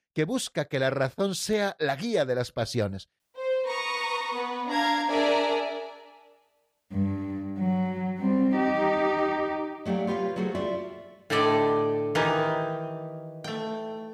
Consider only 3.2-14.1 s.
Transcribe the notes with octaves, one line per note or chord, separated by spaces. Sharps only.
C5
B4 A#5 C#6 D#6
B3 B4
D4 F5 A#5 G#6
D4 G#4 A#4 D5 E5 G#5
G2
F#3
G3 C4
D#4 G4
F#3 A3 G4 D5 F5
F4 G4 B4 C#5 F5
F#3 A3 F#4 G#4 C5
F4 F#4 D5 E5
A2 D3 G4 A4 D5 D#5
D#3 E3 D#4 G4
A3 G5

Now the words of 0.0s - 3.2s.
que busca que la razón sea la guía de las pasiones.